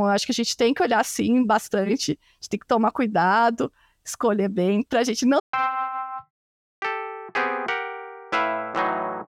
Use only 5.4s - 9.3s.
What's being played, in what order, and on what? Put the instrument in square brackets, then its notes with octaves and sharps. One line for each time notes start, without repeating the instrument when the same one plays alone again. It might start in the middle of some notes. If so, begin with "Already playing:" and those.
[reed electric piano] G5 C6 E6
[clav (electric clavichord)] G4 A4
B3 C4 G4 G#4
G4 A#4 F#5
A2 E4 B4 E5 F5
A2 E3 F#3 D#4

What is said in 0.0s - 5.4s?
acho que a gente tem que olhar sim bastante, a gente tem que tomar cuidado, escolher bem, pra gente não